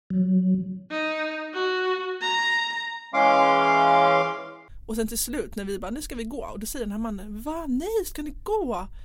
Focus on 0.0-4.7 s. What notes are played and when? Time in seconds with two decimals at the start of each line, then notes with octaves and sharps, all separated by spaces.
0.10 F#3
0.90 D#4
1.53 F#4
2.21 A#5
3.14 E3 G#3 C#4 F5 C6 D6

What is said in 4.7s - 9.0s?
Och sen till slut när vi bara, nu ska vi gå och då säger den här mannen, va nej ska ni gå?